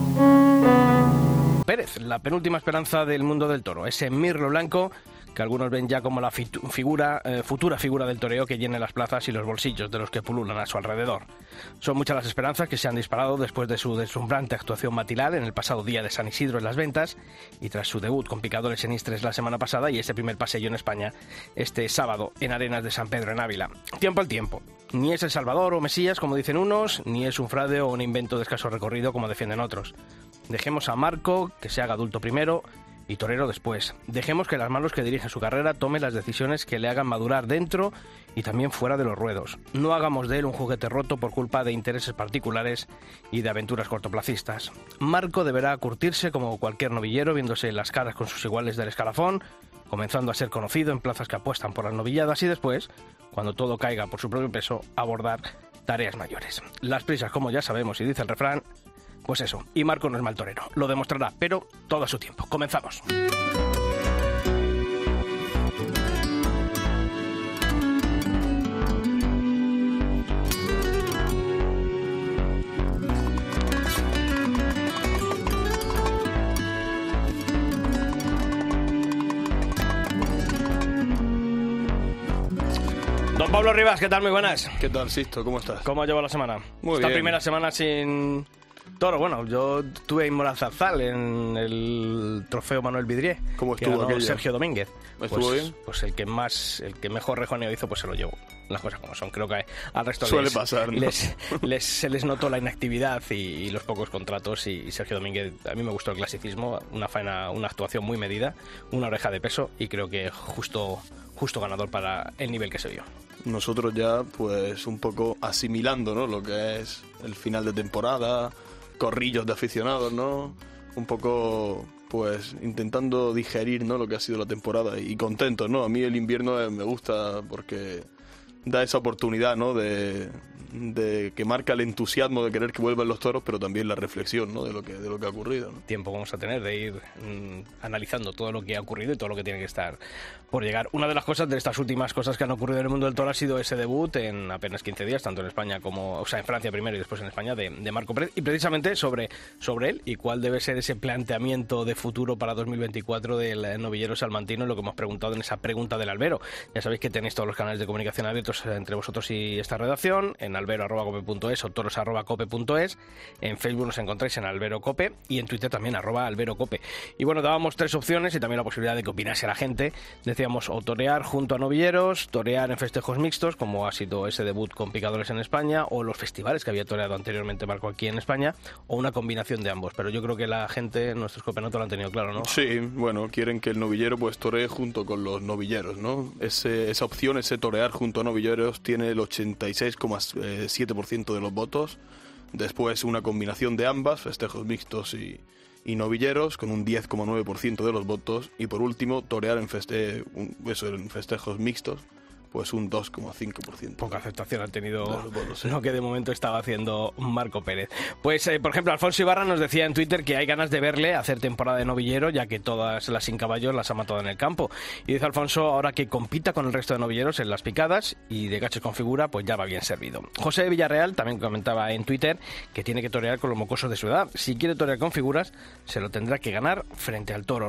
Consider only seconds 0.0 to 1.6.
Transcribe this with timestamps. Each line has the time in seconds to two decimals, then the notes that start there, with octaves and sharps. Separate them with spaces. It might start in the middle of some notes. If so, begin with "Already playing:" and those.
Already playing: F2 C#3
0.16 C#4
0.62 D#2 C#3 E3 B3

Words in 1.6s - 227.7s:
Pérez, la penúltima esperanza del mundo del toro, ese mirlo blanco que algunos ven ya como la figura, eh, futura figura del toreo que llene las plazas y los bolsillos de los que pululan a su alrededor. Son muchas las esperanzas que se han disparado después de su deslumbrante actuación matinal en el pasado día de San Isidro en las ventas y tras su debut con picadores en Istres la semana pasada y ese primer paseo en España este sábado en Arenas de San Pedro en Ávila. Tiempo al tiempo. Ni es el Salvador o Mesías, como dicen unos, ni es un fraude o un invento de escaso recorrido, como defienden otros. Dejemos a Marco que se haga adulto primero y torero después. Dejemos que las manos que dirigen su carrera tomen las decisiones que le hagan madurar dentro y también fuera de los ruedos. No hagamos de él un juguete roto por culpa de intereses particulares y de aventuras cortoplacistas. Marco deberá curtirse como cualquier novillero viéndose las caras con sus iguales del escalafón, comenzando a ser conocido en plazas que apuestan por las novilladas y después, cuando todo caiga por su propio peso, abordar tareas mayores. Las prisas, como ya sabemos y dice el refrán, pues eso, y Marco no es mal torero, lo demostrará, pero todo a su tiempo. Comenzamos. Don Pablo Rivas, ¿qué tal? Muy buenas. ¿Qué tal, Sisto? ¿Cómo estás? ¿Cómo ha llevado la semana? Muy Esta bien. primera semana sin toro. Bueno, yo tuve en Morazarzal en el trofeo Manuel Vidrié. ¿Cómo que estuvo aquello? Sergio Domínguez. ¿Estuvo pues, bien? Pues el que más, el que mejor rejoneo hizo, pues se lo llevó. Las cosas como son. Creo que al resto Suele les, pasar, ¿no? les- les- se les notó la inactividad y, y los pocos contratos. Y, Sergio Domínguez, a mí me gustó el clasicismo, una faena, una actuación muy medida, una oreja de peso y creo que justo, justo ganador para el nivel que se vio. Nosotros ya, pues, un poco asimilando, ¿no? Lo que es el final de temporada, corrillos de aficionados, ¿no? Un poco, pues, intentando digerir, ¿no? Lo que ha sido la temporada y contentos, ¿no? A mí el invierno me gusta porque da esa oportunidad, ¿no? De, de que marca el entusiasmo de querer que vuelvan los toros, pero también la reflexión, ¿no? De lo que, de lo que ha ocurrido, ¿no? tiempo vamos a tener de ir mm, analizando todo lo que ha ocurrido y todo lo que tiene que estar por llegar. Una de las cosas de estas últimas cosas que han ocurrido en el mundo del toro ha sido ese debut en apenas 15 días, tanto en España como, o sea, en Francia primero y después en España, de, de Marco Pérez. Y precisamente sobre, sobre él y cuál debe ser ese planteamiento de futuro para 2024 del novillero salmantino, lo que hemos preguntado en esa pregunta del albero. Ya sabéis que tenéis todos los canales de comunicación abiertos eh, entre vosotros y esta redacción, en albero.cope.es o toros.cope.es. En Facebook nos encontráis en Albero Cope y en Twitter también arroba Albero Cope. Y bueno, dábamos tres opciones y también la posibilidad de que opinase la gente. Decíamos o torear junto a novilleros, torear en festejos mixtos, como ha sido ese debut con picadores en España, o los festivales que había toreado anteriormente Marco aquí en España, o una combinación de ambos. Pero yo creo que la gente, nuestros copenotos lo han tenido claro, ¿no? Sí, bueno, quieren que el novillero pues toree junto con los novilleros, ¿no? Esa opción, ese torear junto a novilleros, tiene el 86,7% de los votos. Después una combinación de ambas, festejos mixtos y, novilleros con un 10,9% de los votos y por último torear en, feste eso, en festejos mixtos pues un 2,5%. Poca aceptación han tenido pues lo que de momento estaba haciendo Marco Pérez. Pues, eh, por ejemplo, Alfonso Ibarra nos decía en Twitter que hay ganas de verle hacer temporada de novillero, ya que todas las sin caballos las ha matado en el campo. Y dice Alfonso ahora que compita con el resto de novilleros en las picadas y de gachos con figura, pues ya va bien servido. José Villarreal también comentaba en Twitter que tiene que torear con los mocosos de su edad. Si quiere torear con figuras, se lo tendrá que ganar frente al toro.